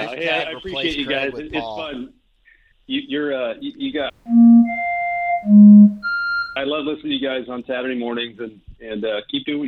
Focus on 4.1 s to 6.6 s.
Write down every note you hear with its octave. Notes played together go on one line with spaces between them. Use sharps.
A#3
F5
G#3
F6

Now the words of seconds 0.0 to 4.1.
Hey, I replace appreciate you Craig guys. It- It's Paul. fun. You, you're uh, you, you guys.